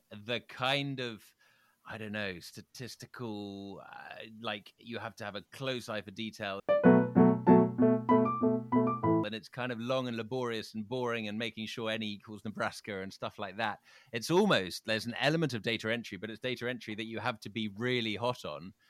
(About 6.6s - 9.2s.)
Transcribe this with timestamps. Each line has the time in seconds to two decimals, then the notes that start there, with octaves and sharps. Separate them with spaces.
6.69 D5
6.84 B2 F#3 A3 B4
7.15 B2 F#3 A3
7.47 B2 F#3 A3 A5
7.78 B2 A3
8.09 B2 A3 B5
8.25 D6
8.41 B2 A3
8.72 B2 B5
8.76 A3
8.87 D6
9.03 A2 E3 A3 B5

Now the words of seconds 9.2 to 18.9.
and it's kind of long and laborious and boring, and making sure n equals Nebraska and stuff like that. It's almost there's an element of data entry, but it's data entry that you have to be really hot on,